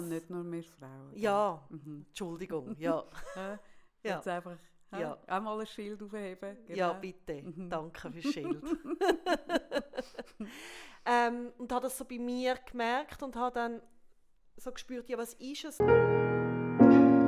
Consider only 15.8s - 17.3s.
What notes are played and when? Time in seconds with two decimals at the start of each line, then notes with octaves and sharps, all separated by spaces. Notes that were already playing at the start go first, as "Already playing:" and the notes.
Already playing: E2 B2 G#3 G#4
15.88 A#4
16.79 A#2 A#3 C#4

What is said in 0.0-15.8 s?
Also nicht nur wir Frauen. Ja, mhm. Entschuldigung, ja. ja. Jetzt einfach ja. Auch mal ein Schild aufheben. Genau. Ja, bitte. Mhm. Danke fürs Schild. ähm, und habe das so bei mir gemerkt und habe dann so gespürt, ja, was ist es?